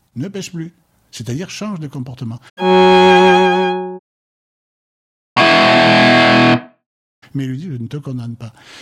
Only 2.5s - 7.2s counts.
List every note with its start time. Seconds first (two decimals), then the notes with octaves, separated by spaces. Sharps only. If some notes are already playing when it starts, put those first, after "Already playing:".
2.62 F#3 G#5
5.38 B2 E4